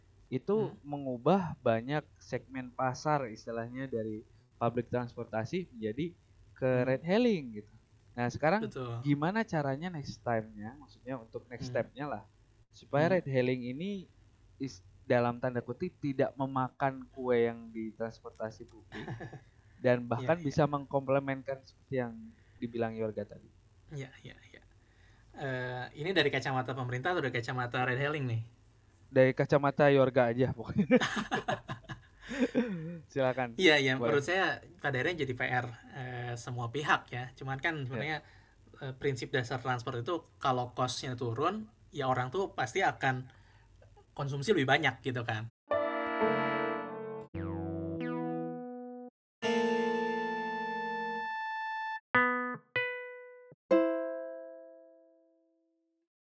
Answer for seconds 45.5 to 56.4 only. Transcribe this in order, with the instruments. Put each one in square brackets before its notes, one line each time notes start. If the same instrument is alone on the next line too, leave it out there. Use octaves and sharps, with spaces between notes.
[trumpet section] A#3 D4 E4 [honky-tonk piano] D5 E5
[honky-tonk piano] F#1 A3
[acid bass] F#2 [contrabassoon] E3
[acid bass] B3
[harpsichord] A#2 F3 A3 [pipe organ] A5
[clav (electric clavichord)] B3
B4
[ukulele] E4 C5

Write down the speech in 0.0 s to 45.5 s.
itu hmm. mengubah banyak segmen pasar istilahnya dari public transportasi menjadi ke hmm. ride hailing gitu. Nah sekarang Betul. gimana caranya next time-nya, maksudnya untuk next hmm. step-nya lah, supaya hmm. ride hailing ini is, dalam tanda kutip tidak memakan kue yang di transportasi publik dan bahkan yeah, bisa mengkomplementkan seperti yang dibilang Yorga tadi. Iya iya iya. Uh, ini dari kacamata pemerintah atau dari kacamata ride hailing nih? Dari kacamata Yorga aja pokoknya. Silakan. Iya, iya. Menurut saya pada akhirnya jadi PR eh, semua pihak ya. Cuman kan sebenarnya yeah. eh, prinsip dasar transport itu kalau costnya turun, ya orang tuh pasti akan konsumsi lebih banyak gitu kan.